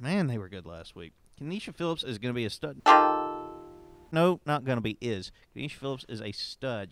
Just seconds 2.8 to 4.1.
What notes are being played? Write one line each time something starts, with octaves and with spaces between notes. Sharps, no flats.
D#3 F4 G4 A4